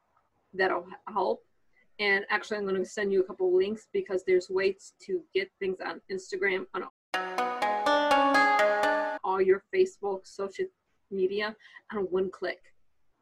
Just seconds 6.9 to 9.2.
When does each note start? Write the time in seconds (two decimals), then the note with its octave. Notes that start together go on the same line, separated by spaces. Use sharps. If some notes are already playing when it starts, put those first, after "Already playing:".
7.14 F#3
7.38 B3
7.62 G#3
7.86 D4
8.11 C#4
8.34 G#4
8.59 G#3
8.83 D4